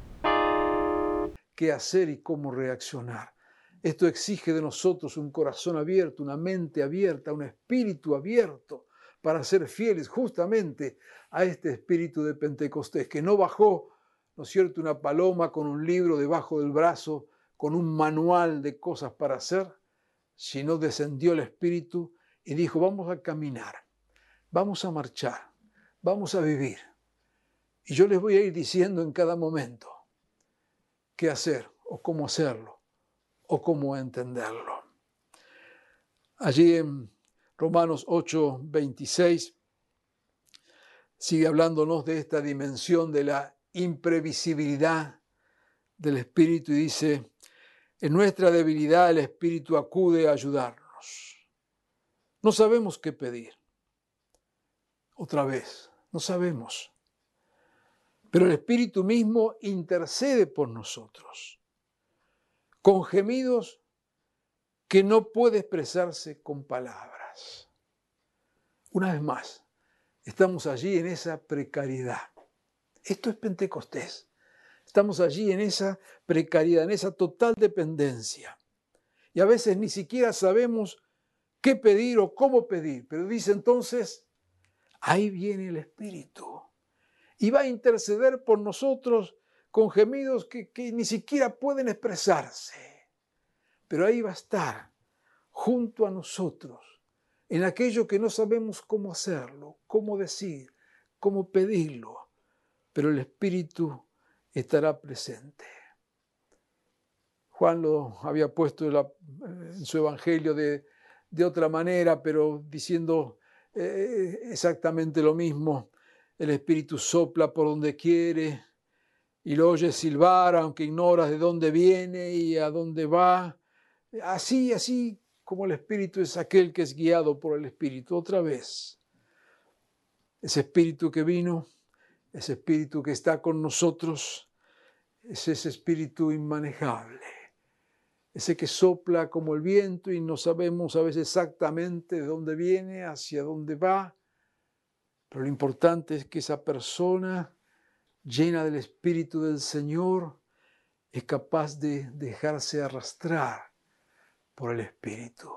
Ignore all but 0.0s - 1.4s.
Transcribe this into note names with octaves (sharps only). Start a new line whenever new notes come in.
D#4 F4 G#4 D5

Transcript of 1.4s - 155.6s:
qué hacer y cómo reaccionar. Esto exige de nosotros un corazón abierto, una mente abierta, un espíritu abierto para ser fieles justamente a este espíritu de Pentecostés, que no bajó, ¿no es cierto?, una paloma con un libro debajo del brazo, con un manual de cosas para hacer, sino descendió el espíritu y dijo, vamos a caminar, vamos a marchar, vamos a vivir. Y yo les voy a ir diciendo en cada momento qué hacer o cómo hacerlo o cómo entenderlo. Allí en Romanos 8, 26 sigue hablándonos de esta dimensión de la imprevisibilidad del Espíritu y dice, en nuestra debilidad el Espíritu acude a ayudarnos. No sabemos qué pedir. Otra vez, no sabemos. Pero el Espíritu mismo intercede por nosotros con gemidos que no puede expresarse con palabras. Una vez más, estamos allí en esa precariedad. Esto es Pentecostés. Estamos allí en esa precariedad, en esa total dependencia. Y a veces ni siquiera sabemos qué pedir o cómo pedir. Pero dice entonces, ahí viene el Espíritu. Y va a interceder por nosotros con gemidos que, ni siquiera pueden expresarse. Pero ahí va a estar, junto a nosotros, en aquello que no sabemos cómo hacerlo, cómo decir, cómo pedirlo, pero el Espíritu estará presente. Juan lo había puesto en su Evangelio de, otra manera, pero diciendo eh, exactamente lo mismo. El Espíritu sopla por donde quiere, y lo oyes silbar aunque ignoras de dónde viene y a dónde va. Así, así como el Espíritu es aquel que es guiado por el Espíritu. Otra vez, ese Espíritu que vino, ese Espíritu que está con nosotros, es ese Espíritu inmanejable, ese que sopla como el viento y no sabemos a veces exactamente de dónde viene, hacia dónde va, pero lo importante es que esa persona llena del Espíritu del Señor, es capaz de dejarse arrastrar por el Espíritu.